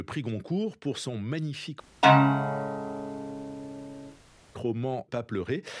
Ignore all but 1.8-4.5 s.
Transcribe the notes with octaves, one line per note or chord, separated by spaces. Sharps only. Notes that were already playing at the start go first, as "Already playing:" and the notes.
A2 C#3 G#3 C#4 F#5 A#5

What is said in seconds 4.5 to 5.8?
roman Pas pleurer.